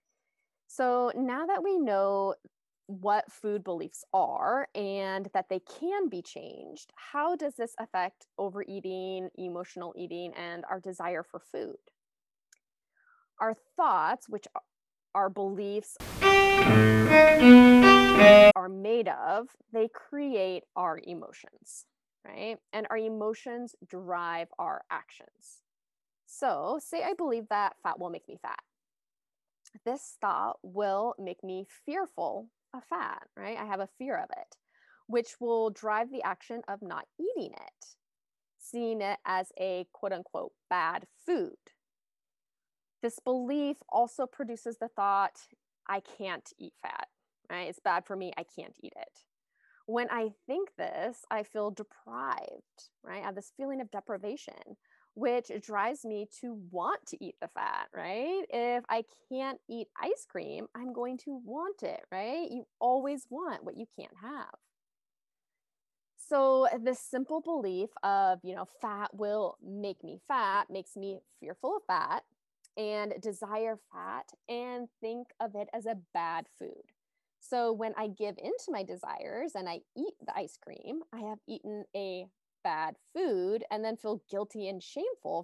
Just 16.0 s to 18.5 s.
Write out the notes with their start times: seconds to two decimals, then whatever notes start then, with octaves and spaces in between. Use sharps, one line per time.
16.22 G4
16.65 A2
17.09 D#4
17.40 B3
17.82 G4
18.18 G#3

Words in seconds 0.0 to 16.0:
So now that we know what food beliefs are and that they can be changed, how does this affect overeating, emotional eating, and our desire for food? Our thoughts, which our beliefs